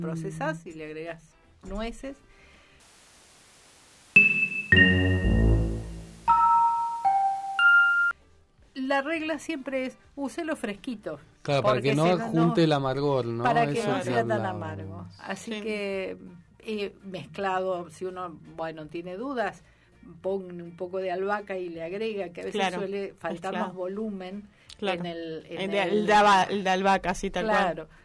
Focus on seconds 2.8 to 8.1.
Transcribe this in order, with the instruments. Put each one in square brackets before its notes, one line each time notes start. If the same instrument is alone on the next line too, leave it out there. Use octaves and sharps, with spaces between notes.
[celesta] E7
[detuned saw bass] F#2 [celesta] A#6 F7
[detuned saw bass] A1
[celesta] A#5 E6
G5
[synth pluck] F6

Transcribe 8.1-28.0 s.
la regla siempre es úselo fresquito Claro, para que no junte el amargor, ¿no? para que Eso no sea tan amargo así Sí. que eh, mezclado si uno bueno tiene dudas pone un poco de albahaca y le agrega que a veces Claro, suele faltar más volumen Claro. en el, en el, de, el- el de aba- el de albahaca, sí, tal claro.